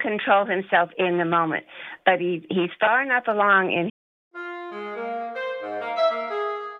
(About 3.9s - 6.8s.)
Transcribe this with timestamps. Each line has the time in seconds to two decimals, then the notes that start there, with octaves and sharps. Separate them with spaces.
4.34 F4
4.71 G#3
4.95 A#3
5.35 C5
5.61 G#2
5.80 A#3
5.96 E5
6.10 A#3
6.30 G#4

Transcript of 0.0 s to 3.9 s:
control himself in the moment. But he he's far enough along in